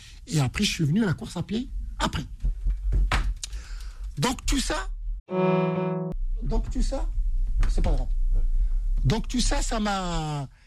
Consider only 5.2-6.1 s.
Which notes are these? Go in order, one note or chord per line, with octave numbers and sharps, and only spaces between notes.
E3 F#3